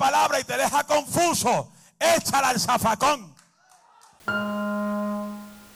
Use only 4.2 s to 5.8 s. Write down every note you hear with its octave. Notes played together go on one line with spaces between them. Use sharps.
G#3 F6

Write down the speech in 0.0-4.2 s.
palabra y te deja confuso, échala al zafacón.